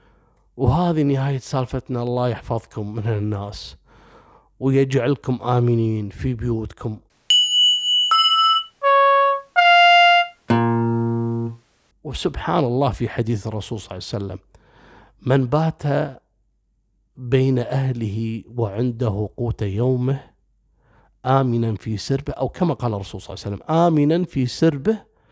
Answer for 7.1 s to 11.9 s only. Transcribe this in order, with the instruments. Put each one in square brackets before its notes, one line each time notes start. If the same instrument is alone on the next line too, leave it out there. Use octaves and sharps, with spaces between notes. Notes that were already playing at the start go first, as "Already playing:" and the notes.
[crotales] F#7
E6
[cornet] C#5
F5
[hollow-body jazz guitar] A#2